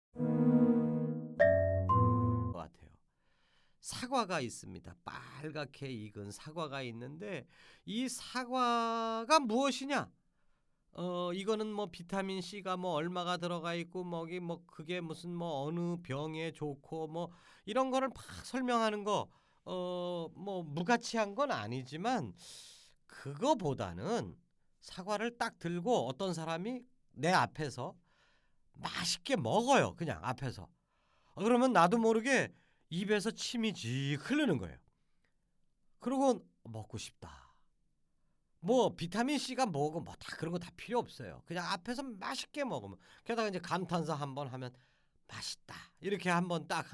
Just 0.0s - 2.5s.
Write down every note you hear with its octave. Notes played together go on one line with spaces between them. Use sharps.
D#3 A#3 B3
F#2 D5 E5 A#6
F2 A2 B3 C6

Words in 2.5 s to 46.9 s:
같아요. 사과가 있습니다. 빨갛게 익은 사과가 있는데 이 사과가 무엇이냐? 어 이거는 뭐 비타민 C가 뭐 얼마가 들어가 있고 뭐기 뭐 그게 무슨 뭐 어느 병에 좋고 뭐 이런 거를 막 설명하는 거어뭐 무가치한 건 아니지만 그거보다는 사과를 딱 들고 어떤 사람이 내 앞에서 맛있게 먹어요. 그냥 앞에서. 어, 그러면 나도 모르게 입에서 침이 지 흐르는 거예요. 그리고 먹고 싶다. 뭐 비타민 C가 뭐고 뭐다 그런 거다 필요 없어요. 그냥 앞에서 맛있게 먹으면 게다가 이제 감탄사 한번 하면 맛있다. 이렇게 한번 딱